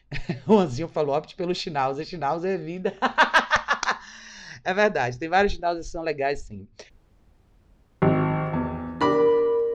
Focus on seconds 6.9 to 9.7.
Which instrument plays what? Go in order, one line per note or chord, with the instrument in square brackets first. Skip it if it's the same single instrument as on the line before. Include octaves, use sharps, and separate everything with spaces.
[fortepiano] G#1
E2
[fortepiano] D4 B5 D6 [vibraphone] A#4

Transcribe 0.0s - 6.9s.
o Anzinho falou, opte pelo Schnauzer. Schnauzer é vida. é verdade, tem vários Schnauzers que são legais, sim.